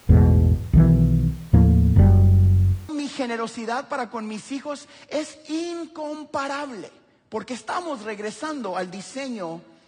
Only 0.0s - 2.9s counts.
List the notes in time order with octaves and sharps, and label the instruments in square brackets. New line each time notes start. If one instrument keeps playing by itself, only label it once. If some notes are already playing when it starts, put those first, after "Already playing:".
[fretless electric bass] A1 E2 G#2 B2
B1 D#3 E3
D#2 A2 F3 A#3
F#1 F#2 C#3 G3